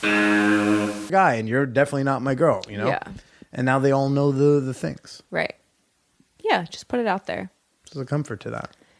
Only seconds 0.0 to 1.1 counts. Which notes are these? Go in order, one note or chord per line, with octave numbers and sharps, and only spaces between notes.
G#2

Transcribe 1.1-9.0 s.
guy, and you're definitely not my girl. You know. Yeah. And now they all know the the things. right. Yeah. Just put it out there. There's a comfort to that.